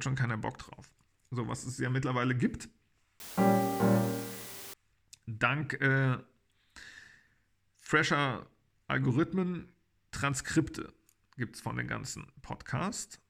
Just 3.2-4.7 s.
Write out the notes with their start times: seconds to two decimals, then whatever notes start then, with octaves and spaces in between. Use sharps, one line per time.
3.37 A#2 G3 C#4 G4
3.80 A#2 G3 C#4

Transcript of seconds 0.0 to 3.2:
schon keiner Bock drauf. So, was es ja mittlerweile gibt,